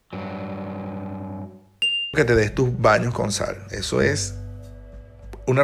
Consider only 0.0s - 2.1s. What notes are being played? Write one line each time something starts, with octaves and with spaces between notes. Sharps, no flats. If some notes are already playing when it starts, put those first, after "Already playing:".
G2 F#3
F7